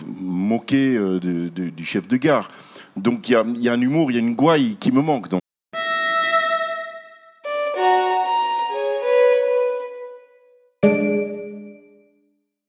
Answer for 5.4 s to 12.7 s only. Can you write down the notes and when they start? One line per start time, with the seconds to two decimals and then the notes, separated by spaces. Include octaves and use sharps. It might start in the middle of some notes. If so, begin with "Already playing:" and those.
5.75 E5 A#6
7.45 D5
7.76 F#4 A#5
8.24 A#5
8.70 G#4 C#5
9.02 B4 C#5
9.47 B4
10.83 G#3 D4 D7